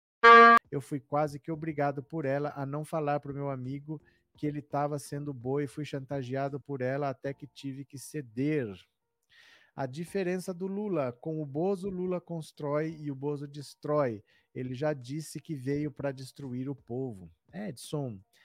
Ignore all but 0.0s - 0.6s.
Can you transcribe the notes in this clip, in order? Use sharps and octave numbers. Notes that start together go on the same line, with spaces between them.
A#3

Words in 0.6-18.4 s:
eu fui quase que obrigado por ela a não falar para o meu amigo que ele estava sendo boi, fui chantageado por ela até que tive que ceder. A diferença do Lula com o Bozo, Lula constrói e o Bozo destrói. Ele já disse que veio para destruir o povo. Edson,